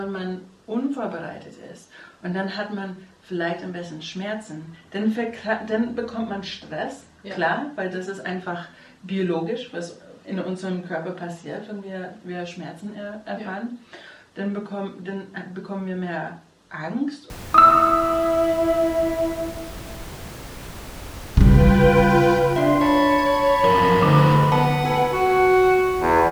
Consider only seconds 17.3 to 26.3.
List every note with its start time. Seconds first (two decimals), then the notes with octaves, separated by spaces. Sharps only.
17.54 E4 D#6 E6
21.37 C#3 G3 F4 B4 G5
22.56 D4 E5 C6
22.81 C#5 A5 B5
23.64 F#2 F3 A#4
24.02 D3 A3 D#4 B4
24.52 B3 F#5 A5
24.85 A4 B4 G#5
25.12 F#4
26.00 E2